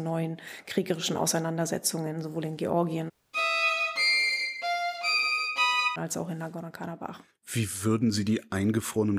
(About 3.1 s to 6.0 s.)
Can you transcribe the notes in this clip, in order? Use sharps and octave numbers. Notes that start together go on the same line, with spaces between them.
E5 D#6
C7 D7
F5
D#6 D7
B5 D#6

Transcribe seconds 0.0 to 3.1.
neuen kriegerischen Auseinandersetzungen, sowohl in Georgien